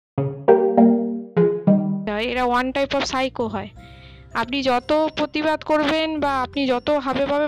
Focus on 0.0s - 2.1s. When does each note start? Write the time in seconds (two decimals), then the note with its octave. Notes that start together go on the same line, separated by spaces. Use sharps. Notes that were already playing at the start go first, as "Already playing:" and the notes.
0.18 C#3
0.48 G3 A#3
0.77 G3 A#3
1.36 F3 G#3
1.67 D#3 G3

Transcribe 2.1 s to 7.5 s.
হয়, এরা ওয়ান টাইপ অফ সাইকো হয়। আপনি যত প্রতিবাদ করবেন বা আপনি যত হাবে ভাবে